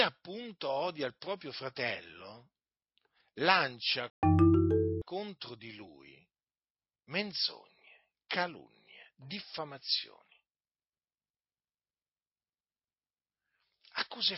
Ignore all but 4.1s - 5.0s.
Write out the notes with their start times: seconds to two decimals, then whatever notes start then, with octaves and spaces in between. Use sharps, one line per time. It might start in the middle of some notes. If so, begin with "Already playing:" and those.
4.23 F#2 E3 D#4
4.39 E4
4.54 F#4
4.71 A4